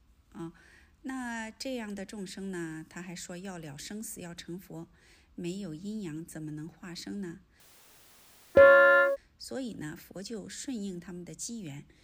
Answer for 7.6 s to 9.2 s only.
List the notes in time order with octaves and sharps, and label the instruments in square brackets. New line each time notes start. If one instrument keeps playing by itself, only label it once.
[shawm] F4 [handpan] C#5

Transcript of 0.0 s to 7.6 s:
啊。那这样的众生呢，他还说要了生死，要成佛，没有阴阳怎么能化生呢？